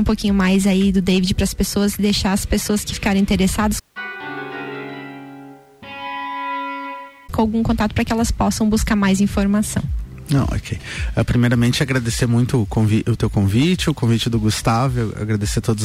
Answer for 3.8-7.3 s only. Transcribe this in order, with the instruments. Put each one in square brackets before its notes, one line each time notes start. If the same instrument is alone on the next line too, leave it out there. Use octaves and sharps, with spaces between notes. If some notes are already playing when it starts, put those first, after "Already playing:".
[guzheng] F#4 G4 B4 F#5 B5
C#3 D4
C4 D4 G#5
C#3 G#3 A#4 G#5 B5
E5 F5 G5
G5 B5
[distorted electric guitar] C#4 [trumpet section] B5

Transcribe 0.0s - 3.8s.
pouquinho mais aí do David para as pessoas e deixar as pessoas que ficarem interessadas